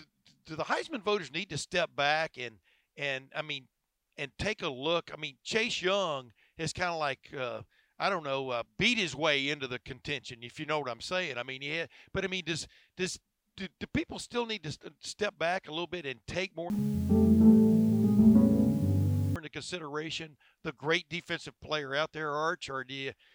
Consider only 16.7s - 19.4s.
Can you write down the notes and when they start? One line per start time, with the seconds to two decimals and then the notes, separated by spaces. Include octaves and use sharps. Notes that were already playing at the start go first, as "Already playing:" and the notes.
Already playing: G#3
16.78 C#3
16.94 F2
17.09 F2 G3 A3
17.25 E3
17.40 E3 G3 A3
17.56 A2
17.72 E3
17.88 A2 G3
18.04 C3 G#3
18.18 E2 G3 A3
18.35 E2 B3 C#4
18.50 E3
18.66 D3
18.82 G2
18.97 D3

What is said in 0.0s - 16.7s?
do the Heisman voters need to step back and and I mean and take a look? I mean, Chase Young has kind of like uh, I don't know uh, beat his way into the contention, if you know what I'm saying. I mean, yeah, but I mean, does does do, do people still need to st- step back a little bit and take more